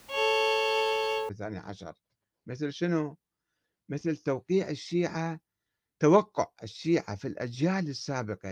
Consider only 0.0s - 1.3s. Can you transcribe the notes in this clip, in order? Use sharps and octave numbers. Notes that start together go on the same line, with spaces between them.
A4 C#5